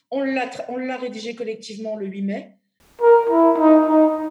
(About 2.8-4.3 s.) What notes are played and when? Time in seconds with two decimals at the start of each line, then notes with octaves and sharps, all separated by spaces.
3.01 A#4
3.29 E4
3.58 D#4
3.86 D#4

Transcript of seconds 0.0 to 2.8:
On l'a rédigé collectivement le 8 mai,